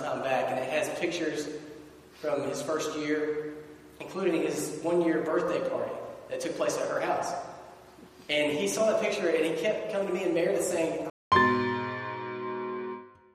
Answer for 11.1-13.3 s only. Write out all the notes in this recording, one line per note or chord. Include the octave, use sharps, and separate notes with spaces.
G#2 B2 C6 A6